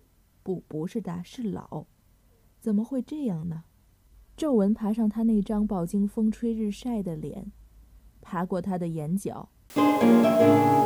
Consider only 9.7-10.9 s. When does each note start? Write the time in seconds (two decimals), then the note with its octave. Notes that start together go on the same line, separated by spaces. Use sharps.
9.76 D4 D#4 G#4 C5
10.00 F3 G3 A#3 C#5 F5
10.23 D#3 E5 G5
10.39 A2 C#3 E3 D4 G#4 A#4